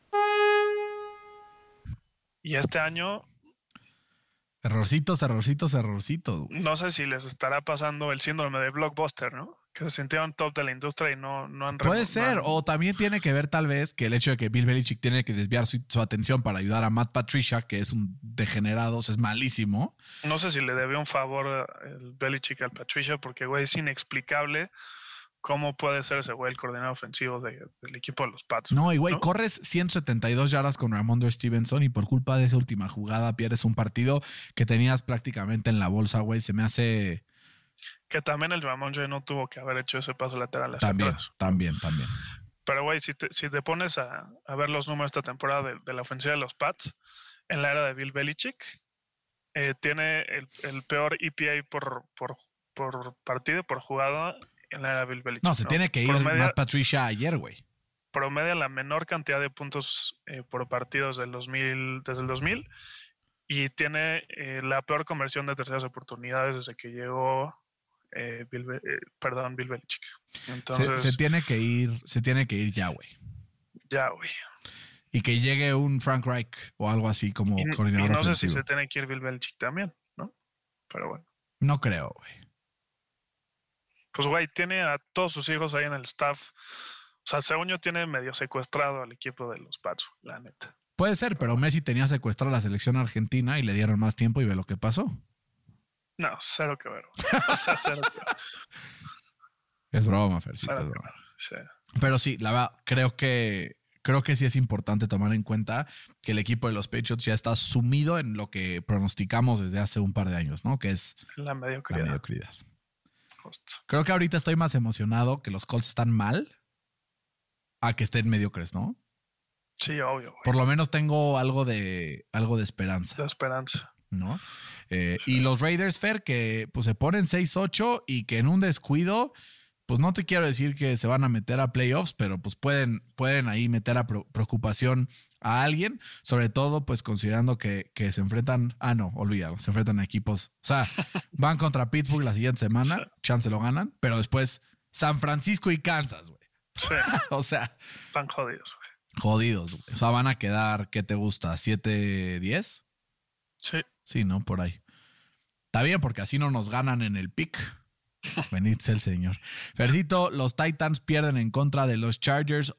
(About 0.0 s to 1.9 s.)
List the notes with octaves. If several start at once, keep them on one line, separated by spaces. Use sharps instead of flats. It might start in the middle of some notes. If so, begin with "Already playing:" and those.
G#4